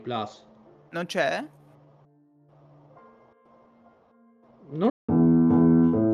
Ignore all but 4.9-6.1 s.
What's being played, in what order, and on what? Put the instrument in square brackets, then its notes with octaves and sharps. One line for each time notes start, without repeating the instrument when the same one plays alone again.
[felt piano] E2
E2
A2